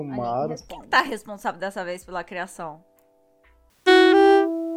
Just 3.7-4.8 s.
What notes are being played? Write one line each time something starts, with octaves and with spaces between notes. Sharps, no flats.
E4 F#4
G4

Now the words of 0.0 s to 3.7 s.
Maru. Quem tá responsável dessa vez pela criação?